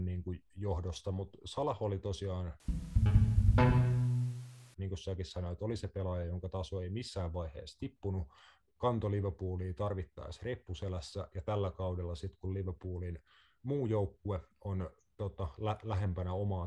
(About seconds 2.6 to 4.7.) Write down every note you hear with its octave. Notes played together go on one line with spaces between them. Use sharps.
E3
A2
G#2
A2
G#2
A2
B2
B2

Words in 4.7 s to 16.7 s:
niin kuin säkin sanoit, oli se pelaaja, jonka taso ei missään vaiheessa tippunut, kanto Liverpoolia tarvittaessa reppuselässä, ja tällä kaudella sitten kun Liverpoolin muu joukkue on tota, lä- lähempänä omaa